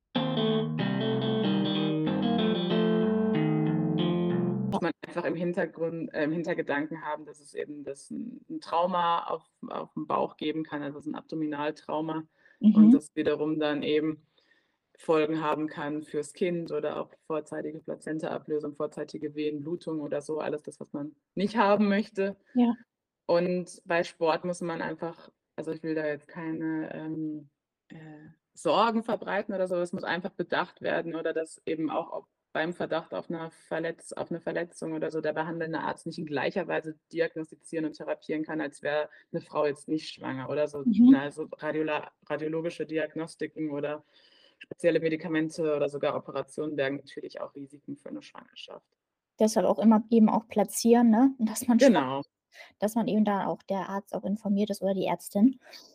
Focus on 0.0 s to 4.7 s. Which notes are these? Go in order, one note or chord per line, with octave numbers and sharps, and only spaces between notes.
D#2 C4
A3
D#2
C3 G3
A3
C2
A3
D#3 G3
G3
D#3
G2 C4
A#3
F3 A3
G3
F3 A3
G2
D#3
F2
F3
C2